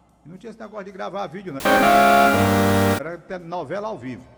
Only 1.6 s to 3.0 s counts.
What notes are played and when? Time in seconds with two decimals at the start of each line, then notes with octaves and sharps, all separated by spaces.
1.65 G#3 C4 C#4 D#4 D5 G5
1.83 G#3 C#4 F4 E5 F5 D6
2.33 G2 A#3 D4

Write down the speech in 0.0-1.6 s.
Não tinha esse negócio de gravar vídeo, não.